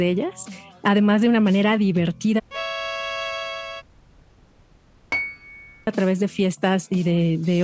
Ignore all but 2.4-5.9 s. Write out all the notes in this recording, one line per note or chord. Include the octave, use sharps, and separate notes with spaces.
C#5 E5
C#7